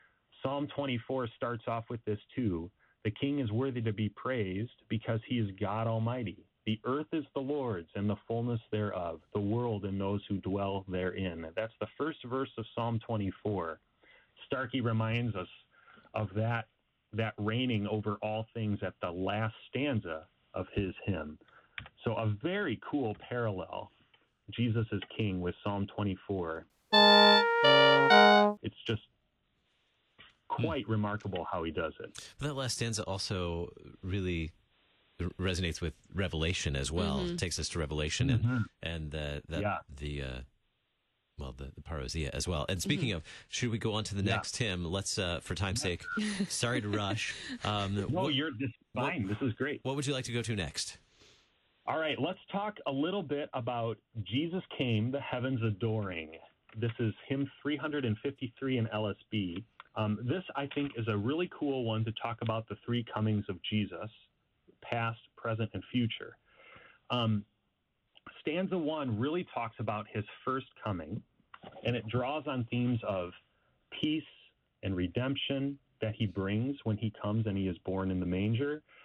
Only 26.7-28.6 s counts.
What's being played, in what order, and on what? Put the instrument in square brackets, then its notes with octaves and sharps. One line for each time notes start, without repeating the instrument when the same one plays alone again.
[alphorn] G#3 [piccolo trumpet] A#4 [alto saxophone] A5
[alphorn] C#3 [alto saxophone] D5
[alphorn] G#3 [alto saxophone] F#5